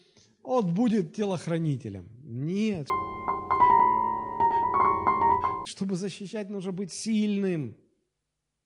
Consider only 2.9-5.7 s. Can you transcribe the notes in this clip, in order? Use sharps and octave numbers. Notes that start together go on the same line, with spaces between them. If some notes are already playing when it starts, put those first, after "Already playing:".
Already playing: C6
C6
C6
B5
A#5
B5
A#5
A#5
B5
C#6
C6
C#6
C6
A#5
B5
C6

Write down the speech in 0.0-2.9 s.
он будет телохранителем. Нет,